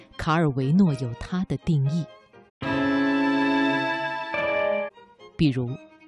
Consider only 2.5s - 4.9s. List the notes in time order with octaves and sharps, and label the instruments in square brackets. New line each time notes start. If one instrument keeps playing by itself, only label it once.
[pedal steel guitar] C#3 C4 [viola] E4 A5
[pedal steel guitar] G#3 D5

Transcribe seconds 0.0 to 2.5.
卡尔维诺有他的定义，